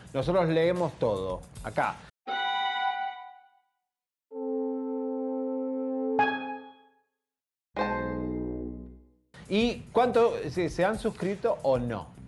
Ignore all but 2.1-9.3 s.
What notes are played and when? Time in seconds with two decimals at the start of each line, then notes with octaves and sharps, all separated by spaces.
2.26 F#5 G5 B5
4.33 C4 A4
6.19 G#5
7.76 B1 G#3 C5 A5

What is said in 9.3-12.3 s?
¿Y cuánto se, se han suscrito o no?